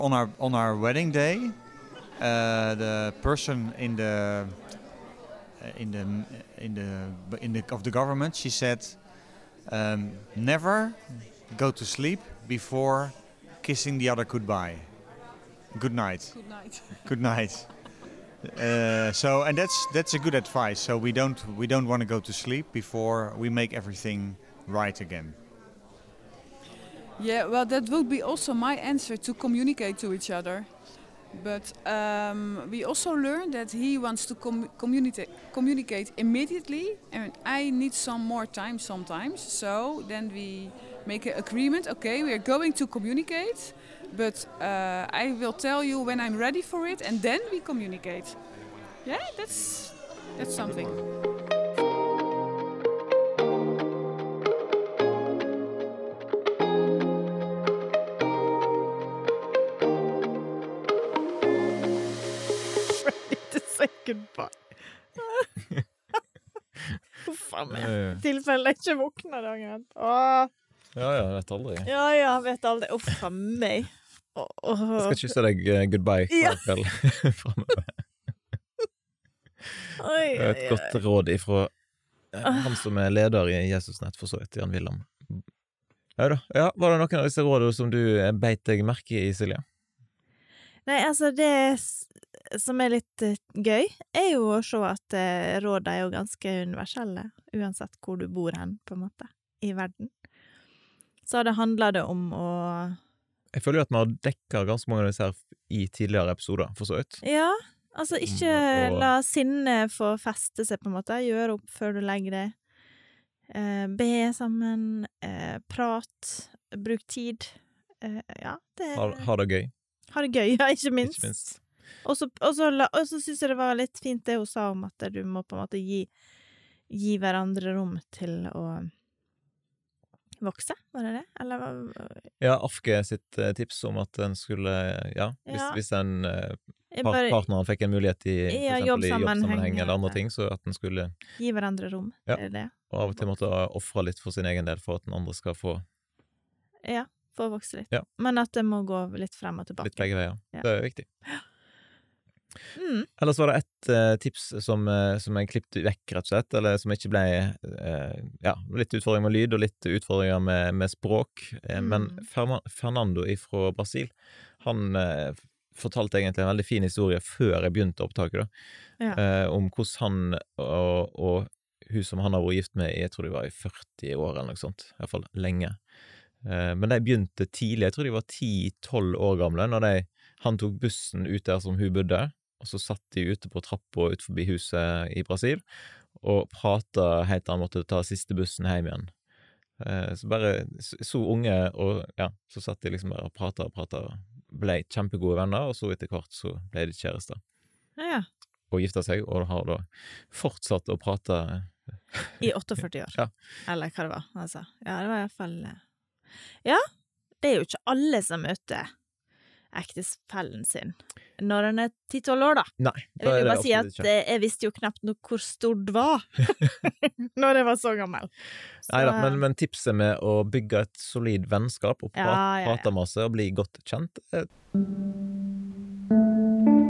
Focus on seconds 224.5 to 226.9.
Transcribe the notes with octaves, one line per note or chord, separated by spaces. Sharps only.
G3
A3
D4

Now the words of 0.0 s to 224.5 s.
on our on our wedding day, the person in the uh, in the in the in the of the government, she said, um, never go to sleep before kissing the other goodbye. Good night. Good night. Good night. Uh, so and that's that's a good advice. So we don't we don't want to go to sleep before we make everything right again. Yeah, well, that would be also my answer to communicate to each other. But um, we also learned that he wants to com- communicate communicate immediately, and I need some more time sometimes. So then we make an agreement. Okay, we are going to communicate, but uh, I will tell you when I'm ready for it, and then we communicate. Yeah, that's that's something. Goodbye. Huff a meg. I tilfelle jeg ikke våkner dagen etterpå. Ja, ja, vet aldri. Ja, ja, vet aldri. Uff a meg. Oh, oh. Jeg skal kysse deg eh, goodbye hver Ja. kveld framover. Det er Et godt råd ifra eh, han som er leder i Jesusnett, for så vidt, Jan Wilhelm. Ja da. Ja, var det noen av disse rådene som du eh, beit deg merke i, Silje? Nei, altså, det som er litt eh, gøy, er jo å se at uh, rådene er jo ganske universelle, uansett hvor du bor hen, på en måte, i verden. Så det handler det om å Jeg føler jo at vi har dekka ganske mange av disse her i tidligere episoder, for så vidt. Ja, altså ikke og- la sinnet få feste seg, på en måte. Gjøre opp før du legger deg. Eh, be sammen. Eh, prat. Bruk tid. Eh, ja, det ha det gøy. Ha det gøy, ja, ikke minst. Ikke minst. Og så og så og så syns jeg det var litt fint det hun sa om at du må på en måte gi, gi hverandre rom til å vokse, var det det? Eller hva Ja, Afke sitt eh, tips om at en skulle Ja, hvis, Ja. hvis en eh, par, partneren fikk en mulighet i Ja, jobbsammenheng, eller andre ting, så at en skulle Gi hverandre rom Ja. til det. Og av og til måtte ofre litt for sin egen del for at den andre skal få Ja, få vokse litt. Ja. Men at det må gå litt frem og tilbake. litt begge veier. Ja. Det er viktig. Mm. Ellers var det ett uh, tips som, uh, som jeg klippet vekk, rett og slett, eller som ikke ble uh, Ja, litt utfordringer med lyd og litt utfordringer med, med språk. mm. Men. Fernando fra Brasil, han fortalte egentlig en veldig fin historie før jeg begynte opptaket, da, Ja. om hvordan han og, og hun som han har vært gift med jeg tror de var i 40 år eller noe sånt, iallfall lenge. Men de begynte tidlig, jeg tror de var 10-12 år gamle, når de, han tok bussen ut der som hun bodde, og så satt de ute på trappa ut forbi huset i Brasil, og prata helt til han måtte ta siste bussen hjem igjen. Eh, Så bare så unge, og ja, så satt de liksom bare og prata og prata, ble kjempegode venner, og så etter hvert så ble de kjærester. Ja. Og gifta seg, og har da fortsatt å prate I 48 år. Ja. Eller hva det var. Altså. Ja, det var iallfall Ja, det er jo ikke alle som møter ektefellen sin når han er 10-12 år, da. Nei, Jeg vil bare si at ikke. jeg visste jo knapt nok hvor det var når jeg var så gammel. Så- Nei da, men, men tipset med å bygge et solid vennskap og Ja, prate, ja, ja. prate masse og bli godt kjent, det